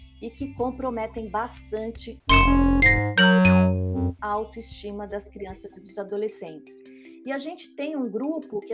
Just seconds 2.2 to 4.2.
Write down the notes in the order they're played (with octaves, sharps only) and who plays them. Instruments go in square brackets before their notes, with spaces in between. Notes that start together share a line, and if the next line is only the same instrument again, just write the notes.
[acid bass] F1 [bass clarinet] F#2 [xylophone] C6 C#7 E7
[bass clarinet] C#4
[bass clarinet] G#2 [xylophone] A#6 C7
[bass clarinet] F#3 [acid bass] A#4 [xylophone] G6 F#7
[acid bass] F#2 [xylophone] D#7
[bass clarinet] F2